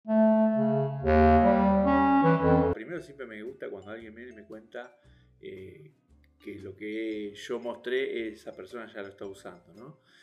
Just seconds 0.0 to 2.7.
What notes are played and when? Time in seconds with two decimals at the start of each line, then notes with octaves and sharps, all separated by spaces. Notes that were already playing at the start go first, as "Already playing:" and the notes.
0.07 A3
0.55 C#3
1.03 D#2
1.44 G3
1.86 C#4
2.23 E3
2.41 F2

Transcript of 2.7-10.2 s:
Primero siempre me gusta cuando alguien viene y me cuenta eh, que lo que yo mostré, esa persona ya lo está usando, ¿no?